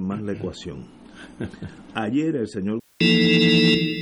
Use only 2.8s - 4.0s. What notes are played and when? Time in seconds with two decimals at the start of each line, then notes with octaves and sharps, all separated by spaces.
3.01 E3 F3 A#3 D#4 E4 A4